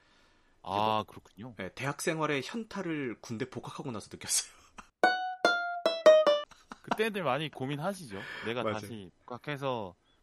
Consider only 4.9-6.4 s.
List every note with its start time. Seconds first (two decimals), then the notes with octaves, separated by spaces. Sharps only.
5.03 F#5
5.45 F5
5.86 E5
6.06 D#5
6.27 D5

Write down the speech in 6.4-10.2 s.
그때들 많이 고민하시죠. 내가 맞아요. 다시 복학해서